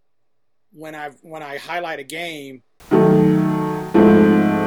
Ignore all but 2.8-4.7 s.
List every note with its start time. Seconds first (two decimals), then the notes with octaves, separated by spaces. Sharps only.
2.91 D#3 F#3 A3
3.94 G#2 F3 A3 C4